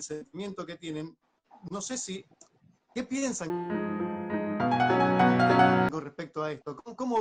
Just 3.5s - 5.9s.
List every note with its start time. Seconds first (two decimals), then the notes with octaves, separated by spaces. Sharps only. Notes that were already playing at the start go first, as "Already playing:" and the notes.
Already playing: F3
3.70 G#3 D#4
4.00 F3
4.30 G#3 D#4
4.60 B2 F5
4.71 G#5
4.80 F#5
4.90 F#3 C#4
5.00 G#5
5.19 B2 F#5
5.40 F5
5.50 F#3 C#4
5.59 F#5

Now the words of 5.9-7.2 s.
con respecto a esto? cómo